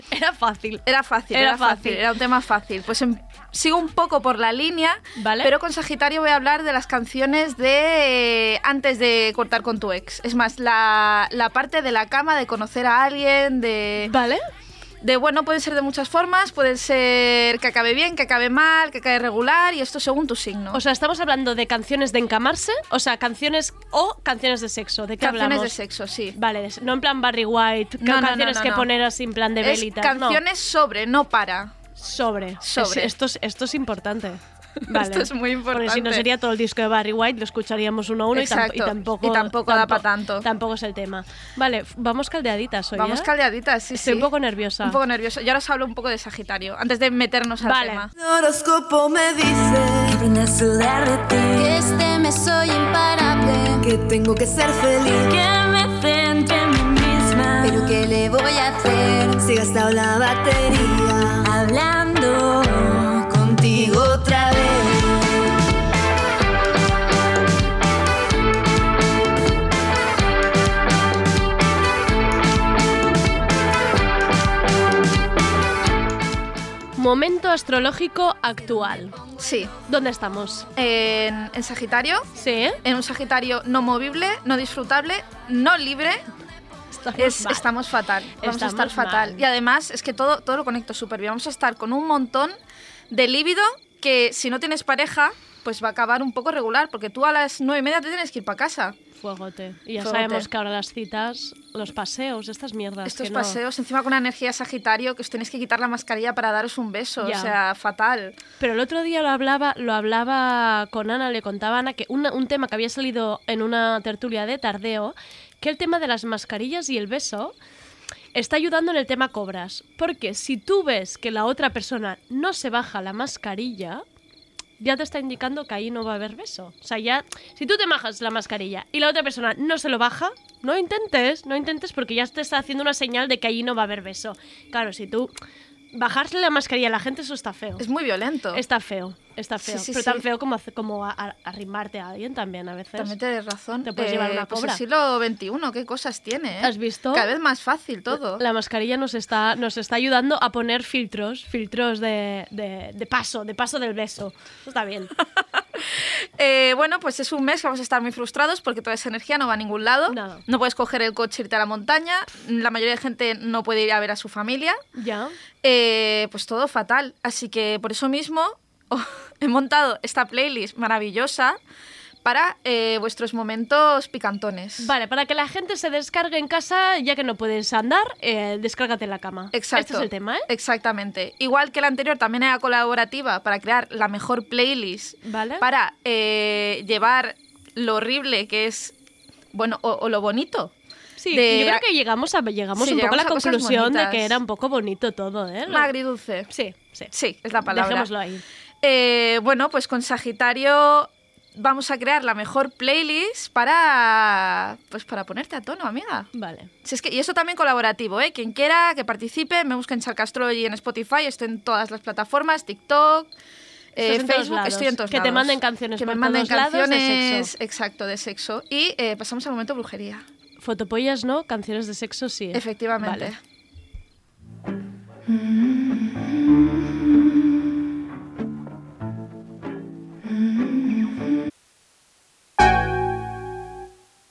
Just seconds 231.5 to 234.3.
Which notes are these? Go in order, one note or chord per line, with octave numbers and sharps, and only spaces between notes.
A1 F#4 G5 G#5